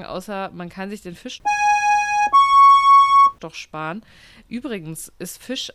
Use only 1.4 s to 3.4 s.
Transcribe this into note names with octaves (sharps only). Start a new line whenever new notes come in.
G#5
C#6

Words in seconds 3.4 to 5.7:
doch sparen. Übrigens ist Fisch